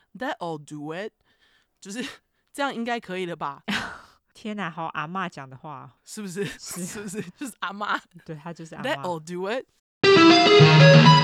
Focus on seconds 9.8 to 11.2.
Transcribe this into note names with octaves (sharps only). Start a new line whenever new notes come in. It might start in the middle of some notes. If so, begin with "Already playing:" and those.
G4
E4
F5
G#4
D#3
C#5
D#2
B5